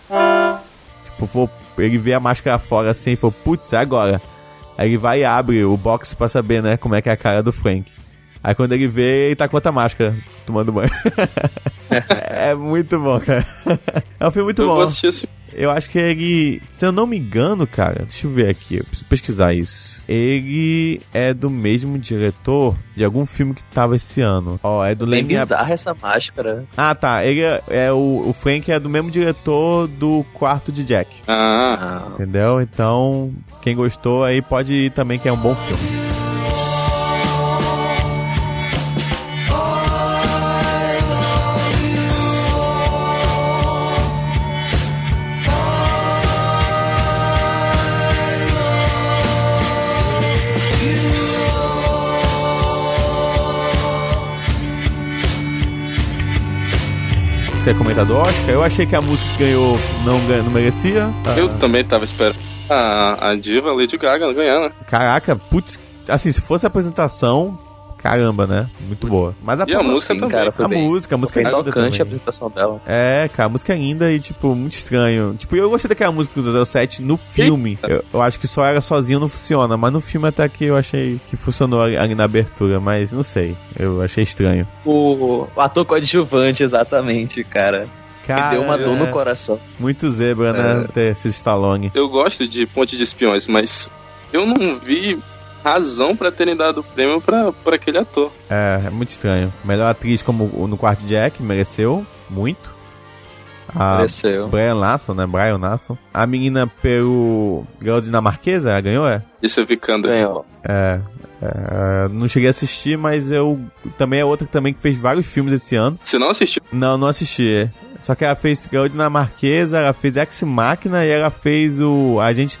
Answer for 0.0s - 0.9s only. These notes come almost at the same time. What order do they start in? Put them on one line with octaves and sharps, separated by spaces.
G3 E4 F4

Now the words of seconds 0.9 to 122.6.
Tipo, pô, ele vê a máscara fora assim e falou, putz, é agora. Aí ele vai e abre o box pra saber, né, como é que é a cara do Frank. Aí quando ele vê, ele tá com outra máscara, tomando banho. é muito bom, cara. É um filme muito eu bom. vou assistir esse Eu acho que ele, se eu não me engano, cara, deixa eu ver aqui, eu preciso pesquisar isso. Ele é do mesmo diretor de algum filme que tava esse ano. Ó, é do Bem Lenny bizarra essa máscara. Ah, tá. Ele é, é o, o Frank é do mesmo diretor do quarto de Jack. Ah, Entendeu? Então, quem gostou aí pode ir também, que é um bom filme. Você é comentar do Oscar? Eu achei que a música que ganhou não, ganha- não merecia. eu Ah, também tava esperando a, a diva Lady Gaga ganhando. Caraca, putz, assim, se fosse a apresentação, caramba, né? Muito boa. Mas a, E a música sim, também. cara, foi a bem, música, a música foi é bem linda tocante a também. apresentação dela. É, cara, a música é linda e, tipo, muito estranho. Tipo, eu gostei daquela música do 07 no filme. Eu, eu acho que só ela sozinha não funciona, mas no filme até que eu achei que funcionou ali, na abertura, mas não sei. Eu achei estranho. O, o ator coadjuvante, exatamente, cara. Cara, Me deu uma dor no é coração. Muito zebra, né? Ter sido Stallone. Eu gosto de Ponte de Espiões, mas eu não vi razão pra terem dado o prêmio pra, pra aquele ator. É, é muito estranho. Melhor atriz como no quarto Jack, mereceu muito. A Apareceu. Brian Lasson, né? Brian Lasson. A menina pelo Girl Dinamarquesa, ela ganhou, é? Isso é Vikander. Ganhou. É. é, não cheguei a assistir, mas eu também é outra também que fez vários filmes esse ano. Você não assistiu? Não, não assisti. Só que ela fez Girl Dinamarquesa, ela fez Ex Machina e ela fez o agente